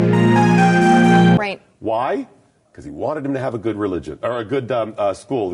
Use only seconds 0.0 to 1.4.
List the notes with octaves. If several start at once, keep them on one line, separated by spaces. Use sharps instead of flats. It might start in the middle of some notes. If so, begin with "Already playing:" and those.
Already playing: A#2 F3 G#3
A#5
G#5
G5
G5
G5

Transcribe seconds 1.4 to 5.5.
Right. Why? Because he wanted him to have a good religion or a good um, uh, school